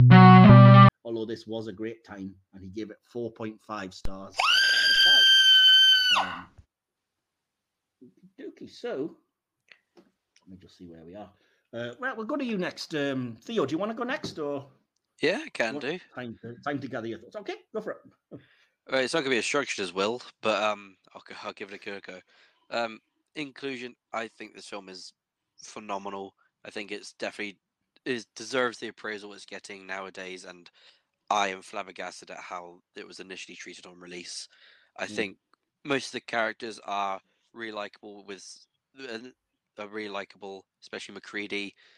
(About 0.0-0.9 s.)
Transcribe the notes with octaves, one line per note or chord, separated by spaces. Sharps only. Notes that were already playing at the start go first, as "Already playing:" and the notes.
Already playing: B2
F#3
G#3
B2 G3